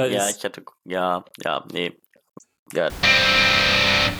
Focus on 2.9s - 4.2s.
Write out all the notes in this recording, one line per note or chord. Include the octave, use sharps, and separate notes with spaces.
G2 C4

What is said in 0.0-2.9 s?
ja, ist. ich hatte, ja, ja, nee. Ja,